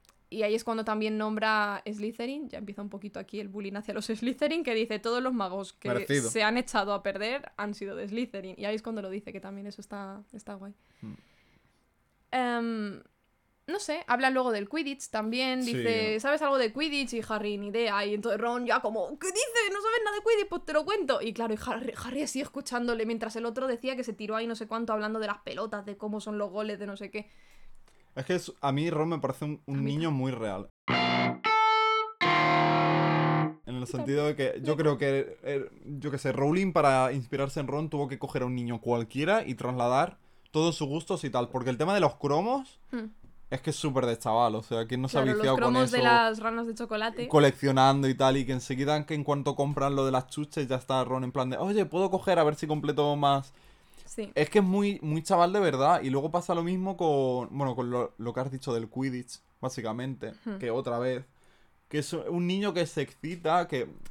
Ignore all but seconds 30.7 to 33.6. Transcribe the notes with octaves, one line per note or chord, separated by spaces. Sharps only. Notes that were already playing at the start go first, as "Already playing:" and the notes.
B1 F5
A4
D#3 F4